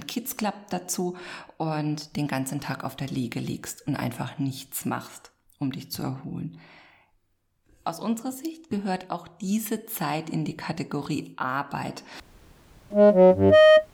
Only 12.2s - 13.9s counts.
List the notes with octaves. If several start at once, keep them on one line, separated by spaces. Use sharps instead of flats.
G#3
F#3
G2
D#5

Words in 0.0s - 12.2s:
Kids Club dazu und den ganzen Tag auf der Liege liegst und einfach nichts machst, um dich zu erholen. Aus unserer Sicht gehört auch diese Zeit in die Kategorie Arbeit,